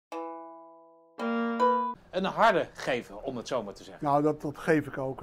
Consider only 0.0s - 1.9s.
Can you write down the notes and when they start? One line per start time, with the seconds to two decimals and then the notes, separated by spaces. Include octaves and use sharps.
0.12 E3
1.19 G3 A#3
1.60 B4